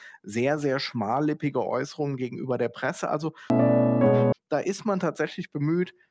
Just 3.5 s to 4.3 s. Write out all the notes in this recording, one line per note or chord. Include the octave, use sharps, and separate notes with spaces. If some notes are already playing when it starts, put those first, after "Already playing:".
Already playing: B2 A3 C#4 E4 E5
D5
B2 G#3 B3 C#5